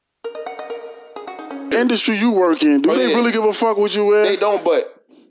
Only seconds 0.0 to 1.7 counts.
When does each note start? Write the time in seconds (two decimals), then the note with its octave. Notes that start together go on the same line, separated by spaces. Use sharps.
0.24 A#4
0.35 D#5
0.46 F#5
0.59 D#5
0.70 A#4
1.16 G#4
1.27 F#4
1.39 D#4
1.51 C#4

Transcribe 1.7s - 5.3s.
the industry you work in, do Oh, they yeah. really give a fuck what you wear? They don't, but